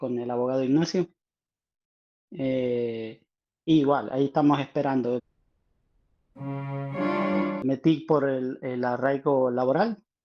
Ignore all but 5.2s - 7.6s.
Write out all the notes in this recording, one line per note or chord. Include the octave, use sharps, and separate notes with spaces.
C#3
E3 G3 D4 F4 C#5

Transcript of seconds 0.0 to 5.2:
con el abogado Ignacio. Igual, ahí estamos esperando.